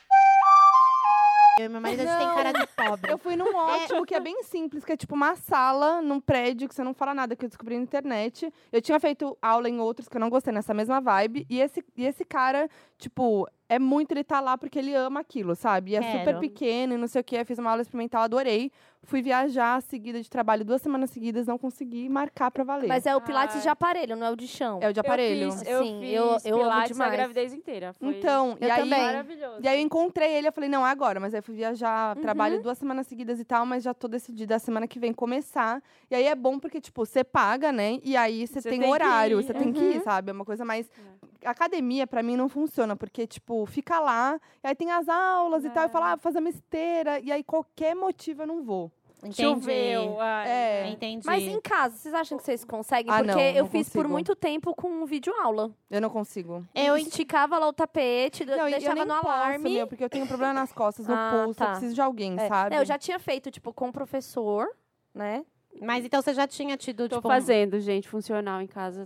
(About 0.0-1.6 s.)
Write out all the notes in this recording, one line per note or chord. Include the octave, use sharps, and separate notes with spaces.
G5
D6
C6
G#5